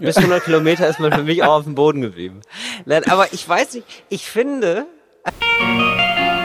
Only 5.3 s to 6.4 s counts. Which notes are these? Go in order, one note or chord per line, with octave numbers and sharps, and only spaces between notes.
A#4
A#2 F#3 A#3 C#5
D#5
F5
F#3 C#4 F4 F5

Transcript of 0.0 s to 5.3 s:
Bis 100 Kilometer ist man für mich auch auf dem Boden geblieben. Nein, aber ich weiß nicht, ich finde,